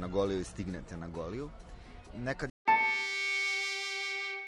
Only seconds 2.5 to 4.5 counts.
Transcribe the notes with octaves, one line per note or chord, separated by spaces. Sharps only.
G4 A5 C#7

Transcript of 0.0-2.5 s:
na Goliju i stignete na Goliju. Nekad